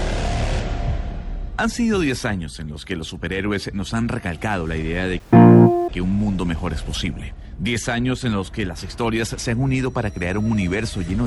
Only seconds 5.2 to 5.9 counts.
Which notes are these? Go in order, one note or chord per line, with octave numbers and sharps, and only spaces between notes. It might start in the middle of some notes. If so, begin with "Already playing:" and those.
A#2 F3 A#3 D4 F4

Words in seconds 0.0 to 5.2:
Han sido 10 años en los que los superhéroes nos han recalcado la idea de